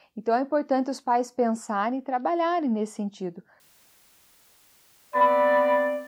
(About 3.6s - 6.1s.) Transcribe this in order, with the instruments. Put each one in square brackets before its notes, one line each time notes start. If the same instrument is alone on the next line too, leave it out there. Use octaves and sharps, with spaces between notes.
[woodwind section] B3 C4 D5 [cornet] B5